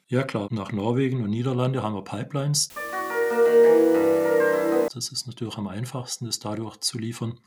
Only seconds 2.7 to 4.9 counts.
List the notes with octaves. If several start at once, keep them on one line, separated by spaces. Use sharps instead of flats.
D5
F#4
A#4
A#3
D#3
E3
G2
A#4
C5
E4
B3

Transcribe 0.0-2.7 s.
Ja klar, nach Norwegen und Niederlande haben wir Pipelines.